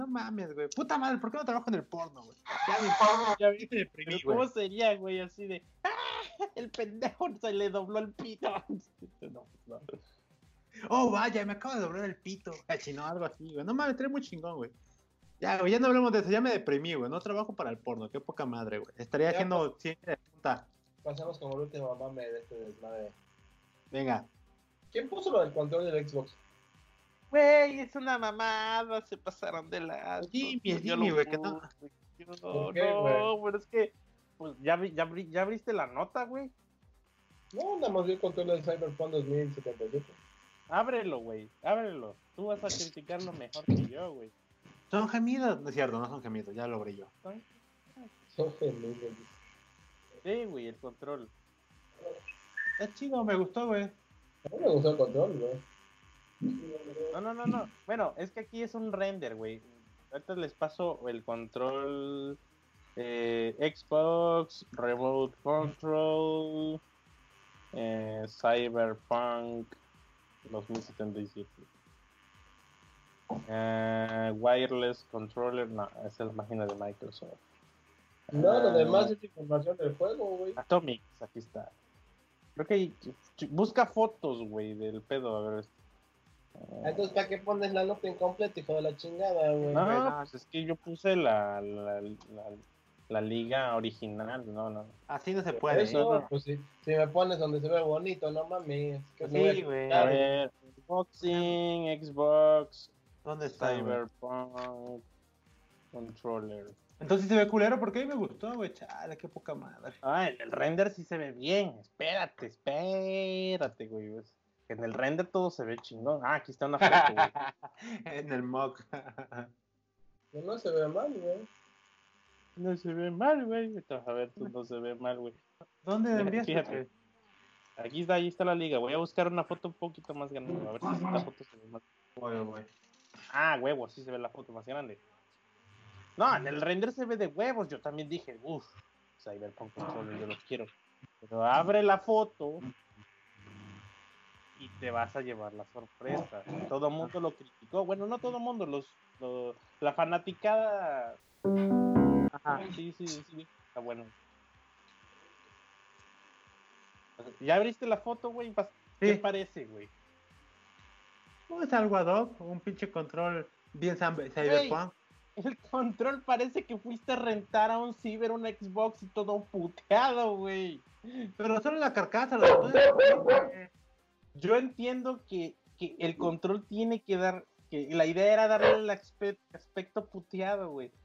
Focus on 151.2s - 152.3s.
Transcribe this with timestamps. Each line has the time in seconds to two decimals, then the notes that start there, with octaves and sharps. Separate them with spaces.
151.44 G3
151.70 B3
151.95 C#2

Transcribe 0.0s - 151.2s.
No mames, güey. Puta madre, ¿por qué no trabajo en el porno, güey? Ya me, ya me deprimí, ¿cómo güey. sería, güey? Así de, ¡ah! El pendejo se le dobló el pito. No, no. Oh, vaya, me acabo de doblar el pito. Ay, no, algo así, güey. No mames, estaría muy chingón, güey. Ya, güey, ya no hablemos de eso. Ya me deprimí, güey. No trabajo para el porno. Qué poca madre, güey. Estaría Ya, haciendo ciencia de punta. Pasamos como el último mame de este desmadre. Venga. ¿Quién puso lo del control del Xbox? Güey, es una mamada, se pasaron de la. Jimmy, el Jimmy, güey, que no- No, ¿Por qué, no, güey? pero es que. Pues ya, vi- ya, ya abriste la nota, güey. No, nada más vi el control del Cyberpunk 2077. Ábrelo, güey, ábrelo. Tú vas a criticarlo mejor que yo, güey. Son gemidos. No es cierto, no son gemidos. Ya lo abrí yo. Son geniales. Sí, güey, el control. Está chido, me gustó, güey. A mí me gustó el control, güey. No, no, no, no. Bueno, es que aquí es un render, güey. Ahorita les paso el control eh, Xbox, Remote Control, eh, Cyberpunk 2077. Eh, wireless Controller, no, esa es la página de Microsoft. No, lo Ah. demás es información del juego, güey. Atomics, aquí está. Creo que busca fotos, güey, del pedo, a ver. Entonces, ¿para qué pones la nota incompleta, hijo de la chingada, güey? No, pues es que yo puse la, la, la, la liga original, no, no. Así no se puede. eso, ¿eh? pues si, si me pones donde se ve bonito, no mames. Que Sí, güey. A ver, Unboxing, Xbox, ¿Dónde está? Cyberpunk, Controller. Entonces se ve culero porque a mí me gustó, güey. Chale, qué poca madre. Ah, en el render sí se ve bien. Espérate, espérate, güey. pues. En el render todo se ve chingón. Ah, aquí está una foto, güey. en el mock. No, se ve mal, güey. No se ve mal, güey. A ver, tú no se ve mal, güey. ¿Dónde enviaste? fíjate. Aquí está, ahí está la liga. Voy a buscar una foto un poquito más grande. A ver si esta foto se ve más. Voy, voy. Ah, huevos, sí se ve la foto más grande. No, en el render se ve de huevos. Yo también dije, uff, Cyberpunk Controller, yo los quiero. Pero abre la foto y te vas a llevar la sorpresa. Todo el mundo lo criticó. Bueno, no todo el mundo, los, lo- la fanaticada.